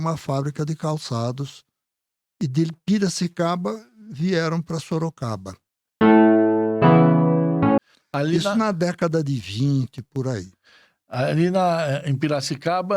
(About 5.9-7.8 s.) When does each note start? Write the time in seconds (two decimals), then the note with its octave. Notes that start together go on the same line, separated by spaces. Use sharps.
6.01 A2 A3
6.82 C#3 E3 B3 E4
7.62 A2 C#4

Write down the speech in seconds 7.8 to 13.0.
Ali Isso na... na... década de 20, por aí. Ali na, em Piracicaba